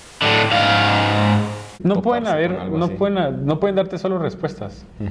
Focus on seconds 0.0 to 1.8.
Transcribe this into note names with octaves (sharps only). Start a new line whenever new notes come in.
A2 D3
G#2 F5